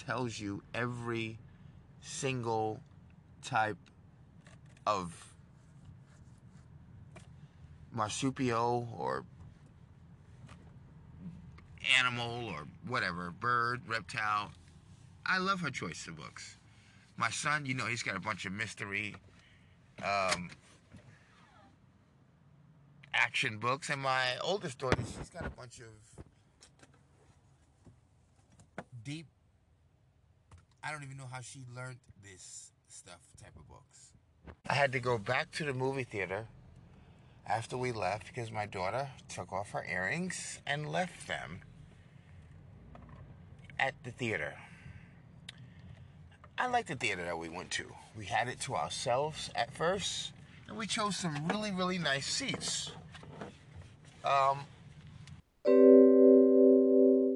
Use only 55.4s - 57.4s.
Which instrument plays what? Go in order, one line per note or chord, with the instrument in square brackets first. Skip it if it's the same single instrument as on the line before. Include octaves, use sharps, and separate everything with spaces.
[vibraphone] C4 G4 B4 C#5 D5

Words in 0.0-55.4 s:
tells you every single type of marsupial or animal or whatever, bird, reptile. I love her choice of books. My son, you know, he's got a bunch of mystery um, action books, and my oldest daughter, she's got a bunch of deep. I don't even know how she learned this stuff type of books. I had to go back to the movie theater after we left because my daughter took off her earrings and left them at the theater. I like the theater that we went to. We had it to ourselves at first, and we chose some really, really nice seats. Um,